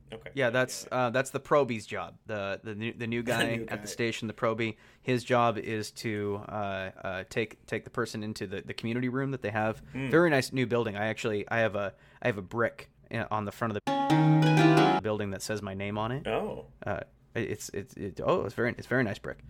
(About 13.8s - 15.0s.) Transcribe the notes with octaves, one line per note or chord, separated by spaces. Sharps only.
C#4
D#3
B4 G#5
E4 F4 G4
F#3 G#3 C#4